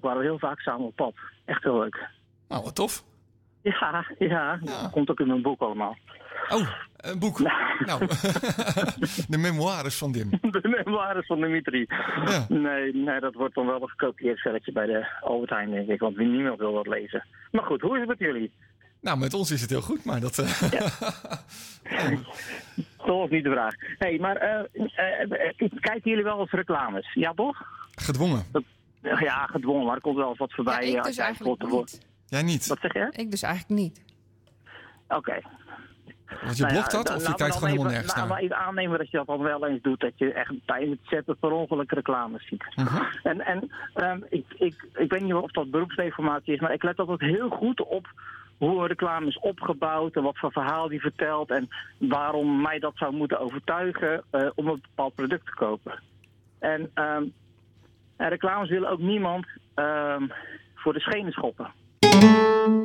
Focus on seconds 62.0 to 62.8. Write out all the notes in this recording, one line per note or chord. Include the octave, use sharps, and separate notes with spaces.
G#4
G3
A3